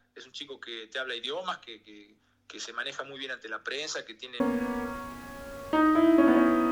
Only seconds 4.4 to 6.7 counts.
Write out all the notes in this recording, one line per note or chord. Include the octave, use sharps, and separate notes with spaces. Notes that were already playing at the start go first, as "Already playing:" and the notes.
Already playing: A#3 B3 C#4
D#4
E4
C#4
B3
C#4